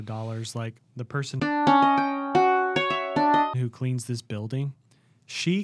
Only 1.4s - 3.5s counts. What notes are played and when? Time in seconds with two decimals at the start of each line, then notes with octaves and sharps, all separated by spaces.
1.41 D4
1.67 C#4
1.82 D#5
1.97 G5
2.35 F#4
2.76 C#5
2.90 E5
3.16 D4
3.34 D#5